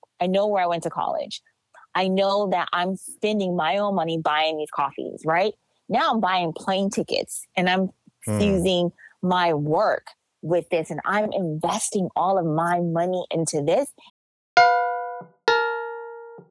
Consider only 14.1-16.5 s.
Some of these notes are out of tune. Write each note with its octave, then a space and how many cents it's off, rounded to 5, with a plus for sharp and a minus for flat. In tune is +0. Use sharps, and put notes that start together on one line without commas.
B4 +0 F5 +25
A#4 +0 A5 -30